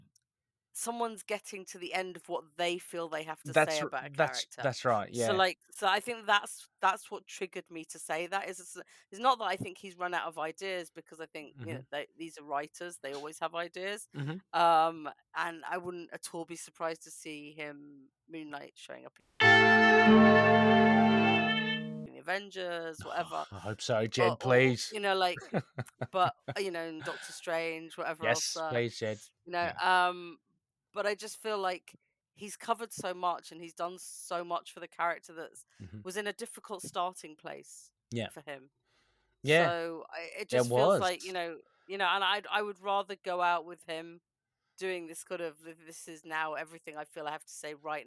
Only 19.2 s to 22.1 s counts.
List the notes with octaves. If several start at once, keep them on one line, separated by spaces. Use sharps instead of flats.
A2 G4 A4 F5
D#3 A3